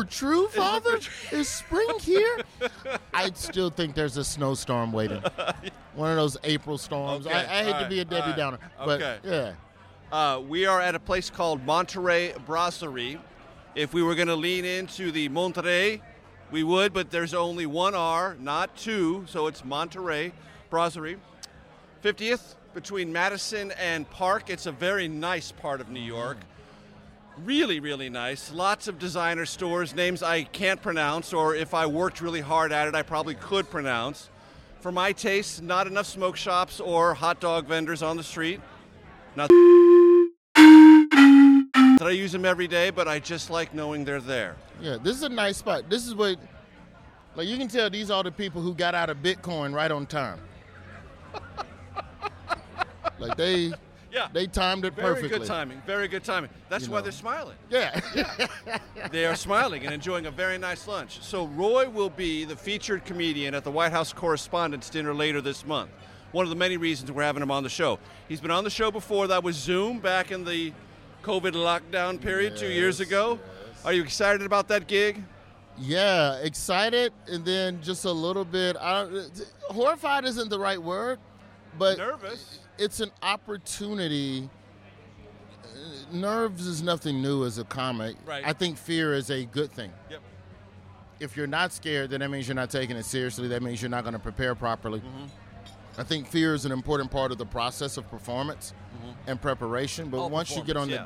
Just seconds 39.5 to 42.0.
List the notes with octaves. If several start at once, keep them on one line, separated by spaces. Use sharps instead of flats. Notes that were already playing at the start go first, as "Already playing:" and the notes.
Already playing: F4
D#4
D#4
C#4
C4